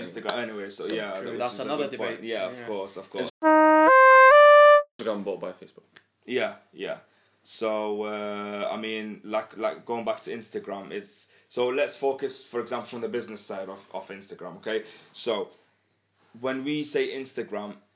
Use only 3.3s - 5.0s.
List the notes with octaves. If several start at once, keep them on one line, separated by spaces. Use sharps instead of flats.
D#4
C5
D5